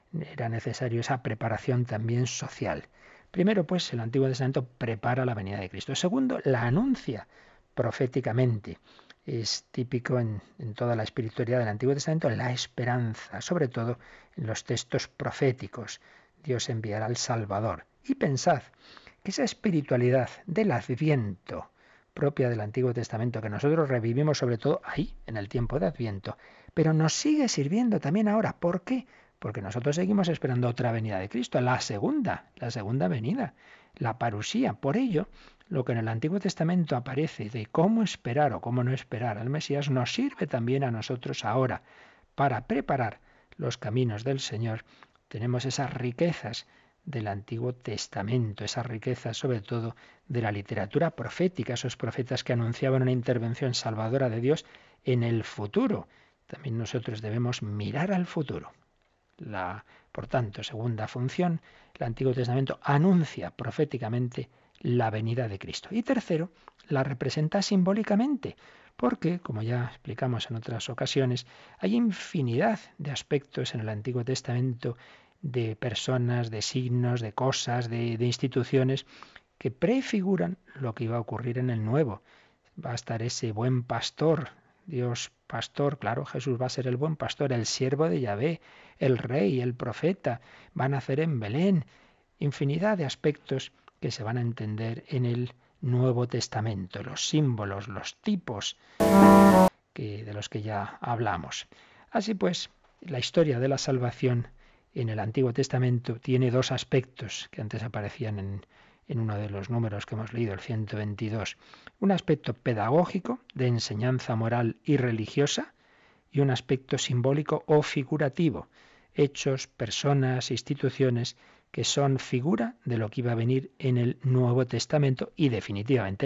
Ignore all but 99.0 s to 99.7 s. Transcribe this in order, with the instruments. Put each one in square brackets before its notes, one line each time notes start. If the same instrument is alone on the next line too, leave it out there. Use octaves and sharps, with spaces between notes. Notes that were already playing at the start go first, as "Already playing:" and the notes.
Already playing: [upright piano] G2 E3 A3
[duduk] G3
[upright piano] G2 E3 A3
[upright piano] E3 [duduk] F#3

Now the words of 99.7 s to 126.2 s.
que, de los que ya hablamos. Así pues, la historia de la salvación en el Antiguo Testamento tiene dos aspectos que antes aparecían en, en uno de los números que hemos leído, el 122. Un aspecto pedagógico, de enseñanza moral y religiosa, y un aspecto simbólico o figurativo, hechos, personas, instituciones que son figura de lo que iba a venir en el Nuevo Testamento y definitivamente